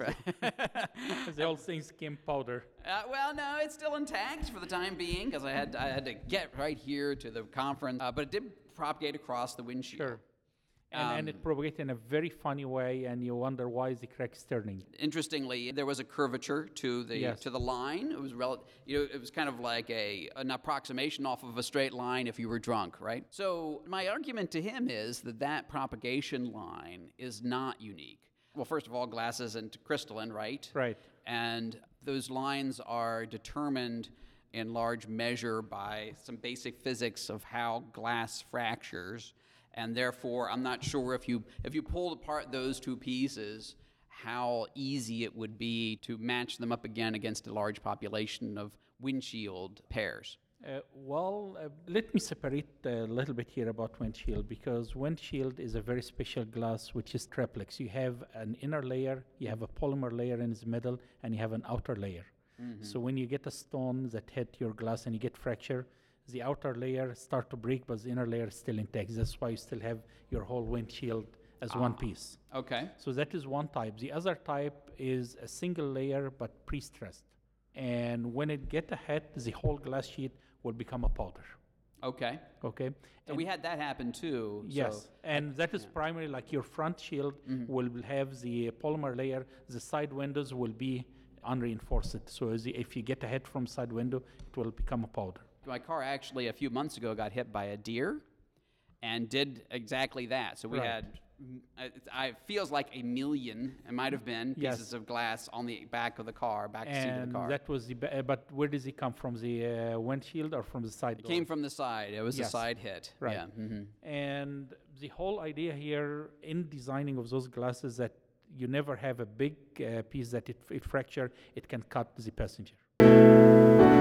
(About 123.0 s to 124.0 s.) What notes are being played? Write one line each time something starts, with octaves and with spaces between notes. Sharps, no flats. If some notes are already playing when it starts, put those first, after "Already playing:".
Already playing: B2 A3 E4
B2 A3 D4 F#4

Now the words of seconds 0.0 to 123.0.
the old thing came powder. Uh, well, no, it's still intact for the time being because I had I had to get right here to the conference, uh, but it did propagate across the windshield. Sure. And, and Um, it propagated in a very funny way, and you wonder why is the crack turning. Interestingly, there was a curvature to the Yes. to the line. It was rel- you know, it was kind of like a an approximation off of a straight line if you were drunk, right? So my argument to him is that that propagation line is not unique. Well, first of all, glass isn't crystalline, right? Right. And those lines are determined in large measure by some basic physics of how glass fractures, and therefore I'm not sure if you if you pulled apart those two pieces, how easy it would be to match them up again against a large population of windshield pairs. Uh, well, uh, let me separate a little bit here about windshield because windshield is a very special glass which is triplex. You have an inner layer, you have a polymer layer in the middle, and you have an outer layer. Mm-hmm. So when you get a stone that hit your glass and you get fracture, the outer layer start to break, but the inner layer is still intact. That's why you still have your whole windshield as ah, one piece. Okay. So that is one type. The other type is a single layer but pre-stressed. And when it get a hit, the whole glass sheet will become a powder. Okay. Okay. So and we had that happen too. Yes, so. and that is yeah. primarily like your front shield mm-hmm. will have the polymer layer. The side windows will be unreinforced. So if you get a hit from side window, it will become a powder. My car actually a few months ago got hit by a deer, and did exactly that. So we right. had it, feels like a million. It might have been pieces yes. of glass on the back of the car, back and seat of the car. that was the. Uh, but where does it come from? The uh, windshield or from the side? It door? came from the side. It was yes. a side hit. Right. Yeah. Mm-hmm. And the whole idea here in designing of those glasses that you never have a big uh, piece that it, it fracture. It can cut the passenger.